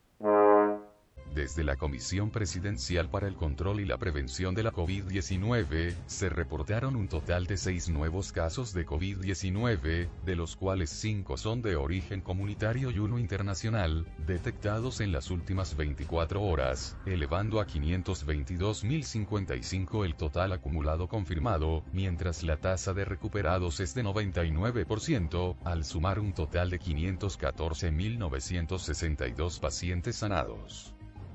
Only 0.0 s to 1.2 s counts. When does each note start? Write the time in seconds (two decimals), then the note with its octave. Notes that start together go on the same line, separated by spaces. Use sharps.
0.23 G#2